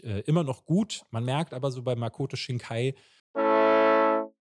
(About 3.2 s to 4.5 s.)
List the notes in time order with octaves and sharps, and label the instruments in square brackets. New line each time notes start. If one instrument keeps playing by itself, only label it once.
[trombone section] A3 C#4 E4 A4